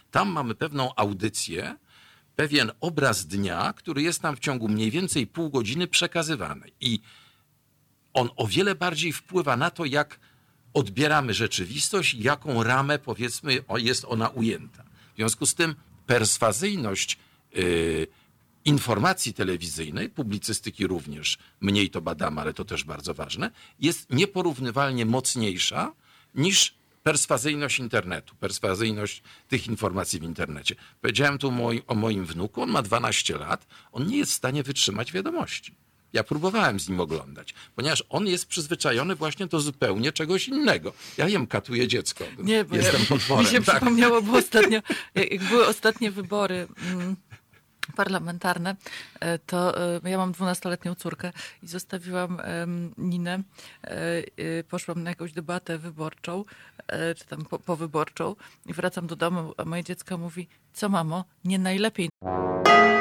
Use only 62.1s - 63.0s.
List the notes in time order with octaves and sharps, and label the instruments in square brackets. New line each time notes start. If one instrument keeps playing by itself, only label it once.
[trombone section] A1 F#2
[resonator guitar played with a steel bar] A3 F5 G5 [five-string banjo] G#4 [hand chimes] D#6 B6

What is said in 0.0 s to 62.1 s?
Tam mamy pewną audycję, pewien obraz dnia, który jest nam w ciągu mniej więcej pół godziny przekazywany. I on o wiele bardziej wpływa na to, jak odbieramy rzeczywistość, jaką ramę, powiedzmy, jest ona ujęta. W związku z tym perswazyjność y, informacji telewizyjnej, publicystyki również, mniej to badamy, ale to też bardzo ważne, jest nieporównywalnie mocniejsza niż perswazyjność internetu, perswazyjność tych informacji w internecie. Powiedziałem tu o moim wnuku, on ma 12 lat, on nie jest w stanie wytrzymać wiadomości. Ja próbowałem z nim oglądać, ponieważ on jest przyzwyczajony właśnie do zupełnie czegoś innego. Ja jem katuję dziecko. Nie, bo Jestem ja, potworem. Mi się tak. przypomniało, bo ostatnio, jak były ostatnie wybory mm, parlamentarne, e, to e, ja mam dwunastoletnią córkę i zostawiłam Ninę, e, poszłam na jakąś debatę wyborczą, czy tam powyborczą i wracam do domu, a moje dziecko mówi, co mamo, nie najlepiej